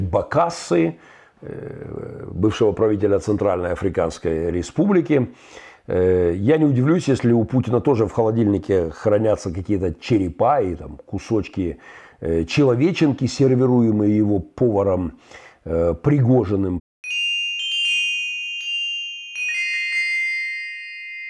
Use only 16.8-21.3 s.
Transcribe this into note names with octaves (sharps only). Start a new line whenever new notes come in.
D#7
F7
G7
F7
D#7
F7
D#7
A#6
C7
A#6
C7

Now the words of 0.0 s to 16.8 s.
Бакассы, э, бывшего правителя Центральной Африканской Республики. Э, я не удивлюсь, если у Путина тоже в холодильнике хранятся какие-то черепа и там, кусочки человеченки, сервируемые его поваром Пригожиным